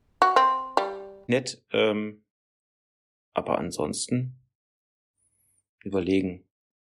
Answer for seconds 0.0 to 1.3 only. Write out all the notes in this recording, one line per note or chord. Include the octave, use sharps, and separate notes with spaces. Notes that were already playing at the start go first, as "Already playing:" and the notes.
F#4
C4
G3